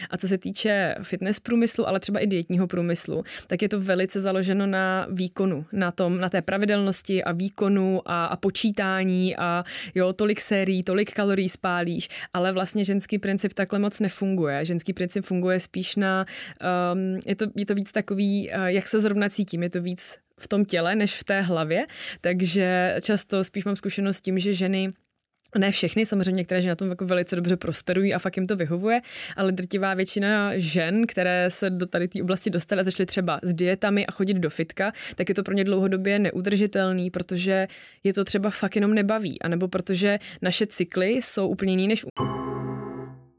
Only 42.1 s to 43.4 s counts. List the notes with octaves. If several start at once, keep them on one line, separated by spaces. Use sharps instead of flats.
C#2 C3 G#4 C6 C#6 F#7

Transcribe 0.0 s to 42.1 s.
A co se týče fitness průmyslu, ale třeba i dietního průmyslu, tak je to velice založeno na výkonu, na tom, na té pravidelnosti a výkonu a, a počítání a jo, tolik sérií, tolik kalorií spálíš, ale vlastně ženský princip takhle moc nefunguje. Ženský princip funguje spíš na, um, je, to, je to víc takový uh, jak se zrovna cítím. Je to víc v tom těle, než v té hlavě, takže často spíš mám zkušenost s tím, že ženy ne všechny, samozřejmě některé ženy na tom jako velice dobře prosperují a fakt jim to vyhovuje, ale drtivá většina žen, které se do tady té oblasti dostaly a začaly třeba s dietami a chodit do fitka, tak je to pro ně dlouhodobě neudržitelný, protože je to třeba fakt jenom nebaví, anebo protože naše cykly jsou úplně jiný než u